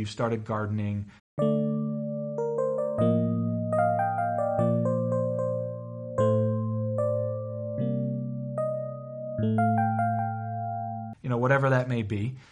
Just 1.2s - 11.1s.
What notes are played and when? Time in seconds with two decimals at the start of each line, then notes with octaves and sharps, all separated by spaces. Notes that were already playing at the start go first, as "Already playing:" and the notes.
1.38 D3 A3 D5
2.38 A#4
2.58 C5
2.78 D5
2.98 A2 F3 A#3 D#5
3.73 D#5
3.78 F5
3.99 G5
4.18 F5
4.38 D5
4.58 A#2 F3 A#3 D5
4.85 C5
5.12 C5
5.39 C5
6.18 A2 A3 C5
6.98 D5
7.78 C3 G3 A#3
8.58 D#5
9.38 A2 A3
9.58 F5
9.78 G5
9.99 F5
10.19 G5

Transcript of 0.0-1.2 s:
You've started gardening.